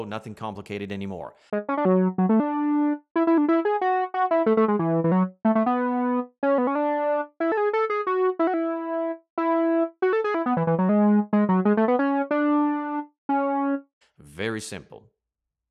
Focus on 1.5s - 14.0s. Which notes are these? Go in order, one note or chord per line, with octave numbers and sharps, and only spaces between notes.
G#3
C#4
D4
F#3
F#3
A3
D4
E4
E4
D4
E4
G#4
F#4
F#4
E4
A3
A3
G#3
E3
E3
F#3
A3
A3
B3
C#4
B3
C#4
D4
E4
A4
G#4
A4
G#4
F#4
E4
F#4
E4
E4
F#4
A4
G#4
E4
B3
E3
E3
F#3
G#3
G#3
F#3
G#3
A3
B3
C#4
D4
C#4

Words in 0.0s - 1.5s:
Nothing complicated anymore.